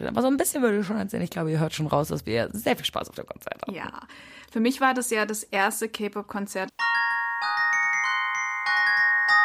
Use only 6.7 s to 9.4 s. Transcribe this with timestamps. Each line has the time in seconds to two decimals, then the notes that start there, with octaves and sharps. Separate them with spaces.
6.79 A#5 C#6 F6 A#6
6.95 G#6
7.10 G#6
7.42 G#5 D#6 F#6
7.57 A#6
7.73 C#7
7.83 C#7
7.93 C7
8.04 C6 F#6
8.35 C7
8.66 G#5 C#6 F#6 A#6
8.77 A#6
8.87 G#6
8.97 A#6
9.28 G#5 D#6 A#6